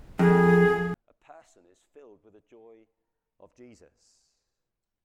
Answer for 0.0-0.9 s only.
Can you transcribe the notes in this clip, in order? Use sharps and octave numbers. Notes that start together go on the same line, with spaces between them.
F2 G#4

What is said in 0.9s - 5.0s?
a person is filled with the joy of Jesus.